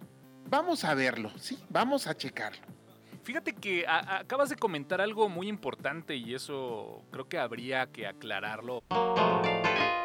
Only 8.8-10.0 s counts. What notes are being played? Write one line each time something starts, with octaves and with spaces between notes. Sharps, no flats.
F#3 A#3
B2 F3 F#3 G#3 A3
A2
D5 F5
F4 G4 A4 B4
F4 D#5 G#5